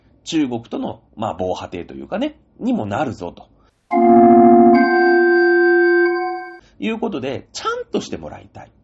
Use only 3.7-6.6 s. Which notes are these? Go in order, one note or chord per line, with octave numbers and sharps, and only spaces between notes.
A#3 B3 C#4 F4 F5
F4 F#5 G6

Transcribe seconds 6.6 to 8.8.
いうことで、ちゃんとしてもらいたい。